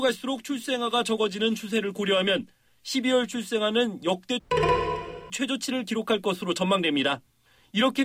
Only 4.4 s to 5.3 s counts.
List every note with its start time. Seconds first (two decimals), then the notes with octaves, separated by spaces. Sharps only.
4.51 B4
4.57 A4
4.63 F4
4.69 B4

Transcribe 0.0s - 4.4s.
갈수록 출생아가 적어지는 추세를 고려하면 12월 출생아는 역대